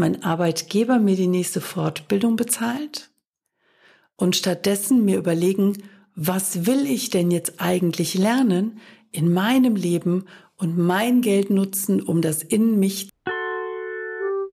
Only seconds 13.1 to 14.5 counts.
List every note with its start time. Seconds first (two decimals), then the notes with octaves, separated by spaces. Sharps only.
13.27 F#4 A4 C6
14.19 G4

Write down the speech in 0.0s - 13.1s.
mein Arbeitgeber mir die nächste Fortbildung bezahlt und stattdessen mir überlegen, was will ich denn jetzt eigentlich lernen in meinem Leben und mein Geld nutzen, um das in mich